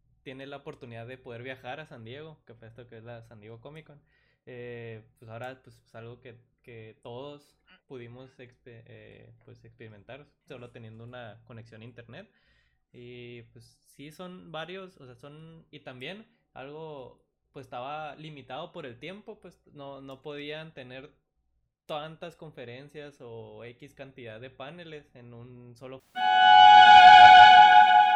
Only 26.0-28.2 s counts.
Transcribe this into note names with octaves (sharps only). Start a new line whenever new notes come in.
F#5 G#5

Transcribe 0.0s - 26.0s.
tiene la oportunidad de poder viajar a San Diego, que fue esto que es la San Diego Comic Con, eh, pues ahora pues es algo que que todos pudimos eh, pues experimentar solo teniendo una conexión a internet. Y pues sí son varios, o sea, son... Y también algo pues estaba limitado por el tiempo, pues no, no podían tener tantas conferencias o X cantidad de paneles en un solo